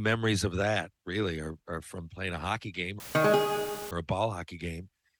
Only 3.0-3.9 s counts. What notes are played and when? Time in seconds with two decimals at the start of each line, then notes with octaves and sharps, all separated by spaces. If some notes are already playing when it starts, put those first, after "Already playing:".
3.15 D#3
3.24 G#3
3.34 G#4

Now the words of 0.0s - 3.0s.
memories of that really are, are from playing a hockey game